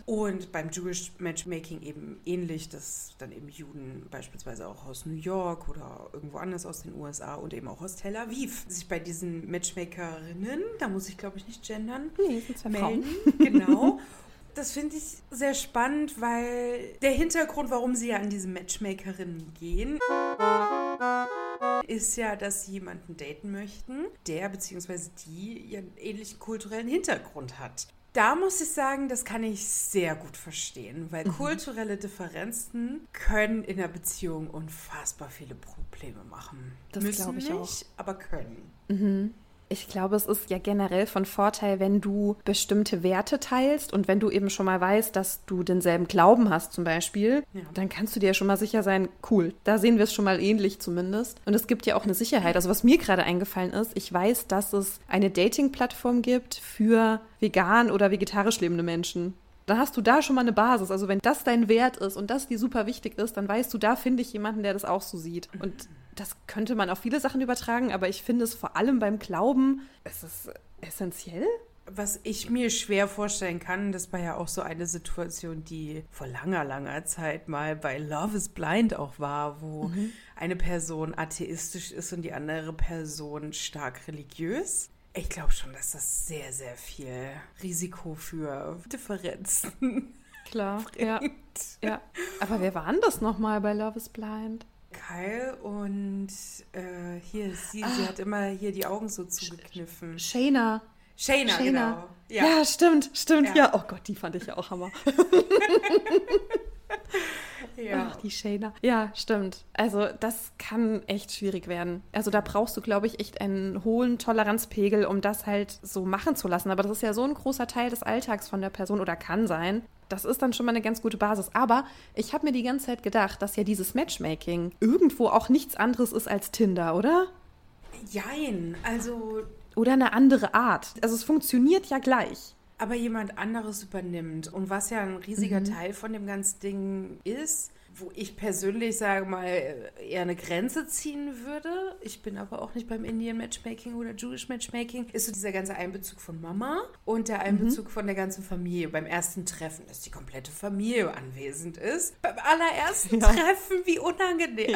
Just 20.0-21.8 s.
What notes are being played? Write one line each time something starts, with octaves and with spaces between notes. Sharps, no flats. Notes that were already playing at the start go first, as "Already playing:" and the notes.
Already playing: B4
C#4 F4
G#3 A4
G#4
C#4 F4
B3 B4
F4 G#4
B3 C#5